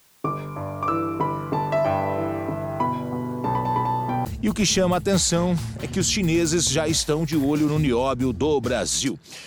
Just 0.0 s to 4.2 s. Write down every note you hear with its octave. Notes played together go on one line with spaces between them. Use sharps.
G1 D6
G2
D6
E3 E6
G1 B5
G1 A5
E5
G2 G5
E3
G1
B2 B5
B2
B1 A5
B5
A5
B1 B5
A5
B2 G5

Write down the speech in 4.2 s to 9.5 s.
E o que chama a atenção é que os chineses já estão de olho no nióbio do Brasil.